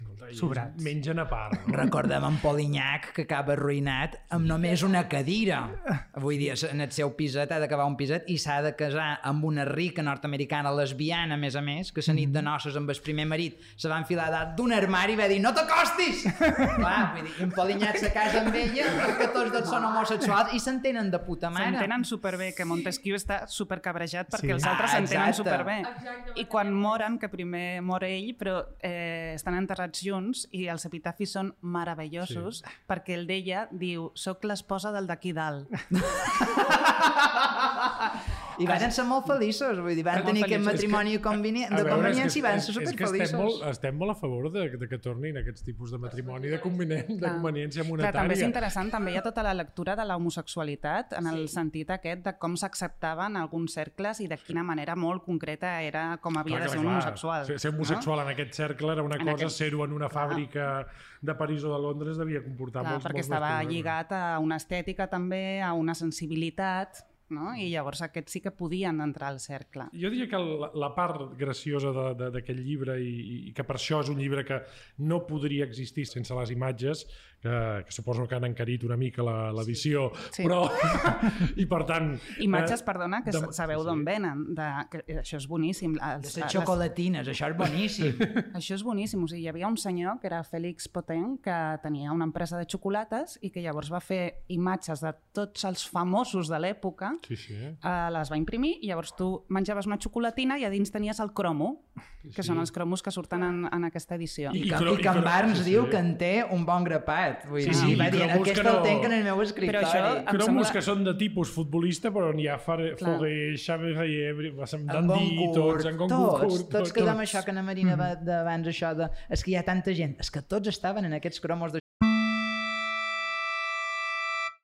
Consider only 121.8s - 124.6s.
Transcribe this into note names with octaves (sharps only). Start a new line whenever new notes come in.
A3 E5 D6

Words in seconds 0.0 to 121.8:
escolta, Sobrats. mengen a part. No? Recordem en Polignac que acaba arruïnat amb només una cadira. Vull dir, en el seu piset ha d'acabar un piset i s'ha de casar amb una rica nord-americana lesbiana, a més a més, que la nit de noces amb el primer marit se va enfilar dalt d'un armari i va dir no t'acostis! Clar, vull dir, en Polignac se casa amb ella perquè tots dos són homosexuals i s'entenen de puta mare. S'entenen superbé, que Montesquieu està supercabrejat perquè Sí. els altres Ah, s'entenen superbé. Exacte, I quan moren, que primer mor ell, però eh, estan enterrats junts i els epitafis són meravellosos sí. perquè el d'ella diu soc l'esposa del d'aquí dalt. I van ser molt feliços, vull dir, van tenir aquest matrimoni conveni... A de conveniència i van ser és que estem superfeliços. molt, estem molt a favor de, de que tornin aquests tipus de matrimoni de, convenient, de Clar. conveniència Clar, monetària. també és interessant, també hi ha tota la lectura de la homosexualitat en el sentit aquest de com s'acceptaven alguns cercles i de quina manera molt concreta era com havia de ser un homosexual. Ser, ser homosexual en aquest cercle era una En cosa, aquest- ser-ho en una fàbrica de París o de Londres devia comportar Clar, molts, perquè molts estava lligat a una estètica també, a una sensibilitat no? i llavors aquests sí que podien entrar al cercle. Jo diria que la, la part graciosa de- de- d'aquest llibre i, i que per això és un llibre que no podria existir sense les imatges, que, que suposo que han encarit una mica la- l'edició, Sí. però... I per tant... Imatges, eh, perdona, que de- sabeu sí, d'on sí. venen. De, que, això és boníssim. De Els, les xocolatines, això és boníssim. Això és boníssim. O sigui, hi havia un senyor que era Félix Poten que tenia una empresa de xocolates i que llavors va fer imatges de tots els famosos de l'època, Sí, sí. eh, les va imprimir i llavors tu menjaves una xocolatina i a dins tenies el cromo, que són els cromos que surten en, en aquesta edició. I, I que, i que en i cro- Barnes sí, sí. diu que en té un bon grapat. Vull Sí, dir, sí, va i dient, cromos aquest que el no- tenc en el meu escriptori. això- Em Cromos sembla- que són de tipus futbolista, però n'hi ha Fare-. Foguer, Xavi Reyebre, en Dandí, tots, en tots, Goncourt, tots quedem tots. això que na Marina va d'abans, això de... És que hi ha tanta gent, és que tots estaven en aquests cromos de I